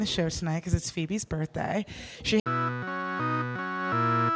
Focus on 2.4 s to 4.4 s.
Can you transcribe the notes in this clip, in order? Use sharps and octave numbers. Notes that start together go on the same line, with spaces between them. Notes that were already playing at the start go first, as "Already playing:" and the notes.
B2 E4
F#3
C#4
B2 D#4
F#3 C#4
A#2 E4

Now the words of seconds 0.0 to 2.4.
the show tonight because it's Phoebe's birthday. She